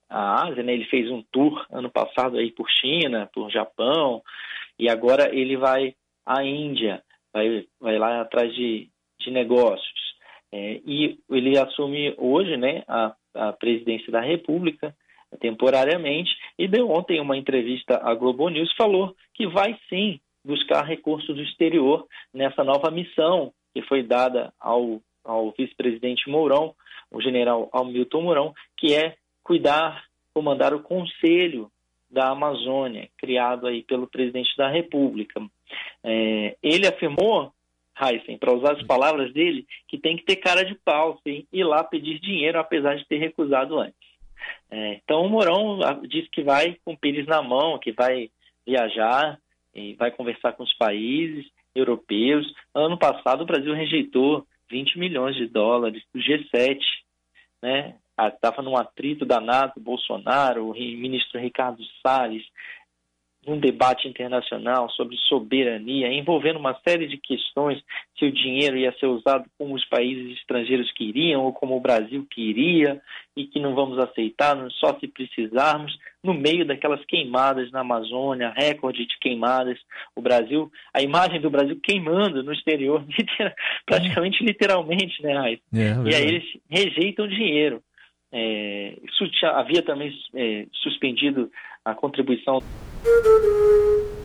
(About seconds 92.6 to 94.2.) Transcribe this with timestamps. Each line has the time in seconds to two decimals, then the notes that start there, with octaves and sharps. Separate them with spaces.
93.05 A#4
93.24 A4
93.42 G#4